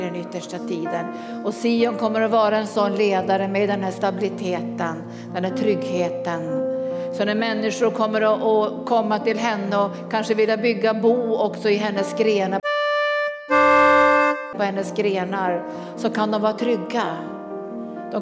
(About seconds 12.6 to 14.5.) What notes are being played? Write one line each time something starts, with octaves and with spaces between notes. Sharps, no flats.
D5
D4 C5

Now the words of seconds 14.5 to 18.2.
på hennes grenar, så kan de vara trygga. De